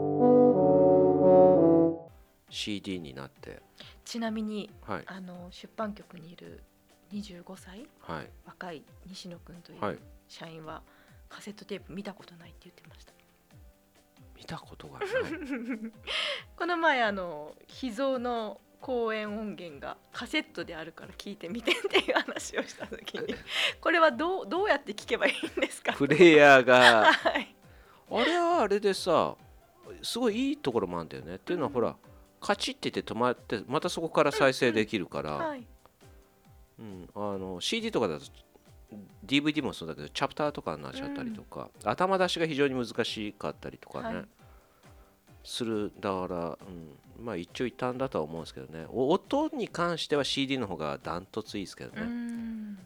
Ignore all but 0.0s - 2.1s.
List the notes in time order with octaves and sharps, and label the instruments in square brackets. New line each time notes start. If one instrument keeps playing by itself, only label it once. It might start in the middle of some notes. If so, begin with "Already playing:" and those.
Already playing: [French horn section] G2 D3
B3
F#2 D3 F#3
F#3
E3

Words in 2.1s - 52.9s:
CD になって。ちなみにはい。あの出版局にいる 25歳はい。若い西野君といはい。う社員はカセットテープ見たことないって言ってました。見たことがない。この前あの秘蔵の公演音源がカセットであるから聞いてみてっていう話をした時にこれはどうどうやって聞けばいいんですか？プレイヤーが。はい。あれはあれでさすごいいいところもあるんだよね。っていうのはほらカチッて言って止まってまたそこから再生できるから、はい。うん、あの CD とかだと DVD もそうだけどチャプターとかになっちゃったりとか、頭出しが非常に難しかったりとかね、はい するだから、うん、まあ一長一短だとは思うんですけどね。お音に関しては CD の方がダントツいいですけどうね、ん。